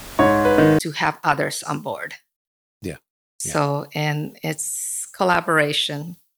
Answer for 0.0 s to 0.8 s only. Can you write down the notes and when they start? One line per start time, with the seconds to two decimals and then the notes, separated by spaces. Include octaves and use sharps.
0.19 G#2 C#5
0.45 B4
0.58 D#3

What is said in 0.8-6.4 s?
to have others on board. Yeah. Yeah. So, and it's collaboration.